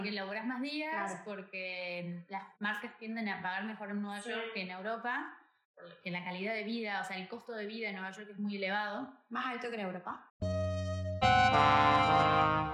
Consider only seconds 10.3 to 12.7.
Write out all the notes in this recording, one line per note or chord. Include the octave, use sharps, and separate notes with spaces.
F#2 D#5
D2 G#2 B2 C4 F#5
D3 F5
D#3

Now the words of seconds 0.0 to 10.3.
porque laburas más días, Claro. porque las marcas tienden a pagar mejor en Nueva Sí. York que en Europa, porque la calidad de vida, o sea, el costo de vida en Nueva York es muy elevado, Más alto que en Europa.